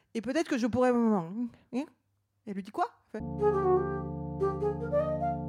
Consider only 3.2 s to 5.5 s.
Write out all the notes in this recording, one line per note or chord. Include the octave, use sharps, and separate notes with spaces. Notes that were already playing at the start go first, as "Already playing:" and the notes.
Already playing: D#2 D3 F3 A#3 D4
G#4
G4
F#4
G4
G4
G#4
A#4
D5
D#5
F5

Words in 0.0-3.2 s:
et peut-être que je pourrais. Et elle lui dit quoi?